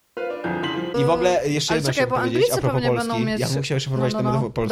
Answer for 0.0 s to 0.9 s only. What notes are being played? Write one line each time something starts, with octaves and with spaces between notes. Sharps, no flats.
F4 B4 C5 F5
D4
C2 F2 D3 F3 G#4 G6
C#3 E3 C6 B6 F#7
F3